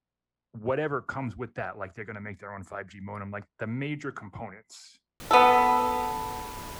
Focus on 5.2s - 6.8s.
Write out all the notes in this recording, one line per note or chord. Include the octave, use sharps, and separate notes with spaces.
B3 A4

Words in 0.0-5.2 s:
whatever comes with that, like they're going to make their own 5G modem, like the major components